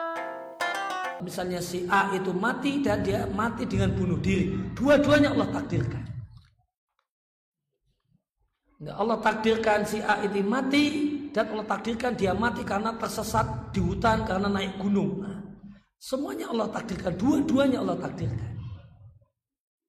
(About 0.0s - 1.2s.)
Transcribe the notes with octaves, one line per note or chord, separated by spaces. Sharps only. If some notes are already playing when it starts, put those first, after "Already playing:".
Already playing: E4
C3 F3 A#3
C3 E3 G3 F4
G4
F#4
F3 C4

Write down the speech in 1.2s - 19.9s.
misalnya si A itu mati dan dia mati dengan bunuh diri. Dua-duanya Allah takdirkan. Allah takdirkan si A itu mati dan Allah takdirkan dia mati karena tersesat di hutan karena naik gunung. Nah, semuanya Allah takdirkan, dua-duanya Allah takdirkan.